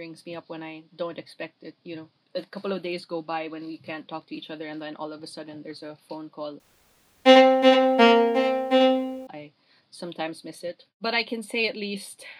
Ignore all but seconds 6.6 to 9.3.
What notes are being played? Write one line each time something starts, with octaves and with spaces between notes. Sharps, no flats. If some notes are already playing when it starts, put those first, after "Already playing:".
C4
C4
A#3
C4
C4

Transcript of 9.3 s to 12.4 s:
I sometimes miss it. But I can say at least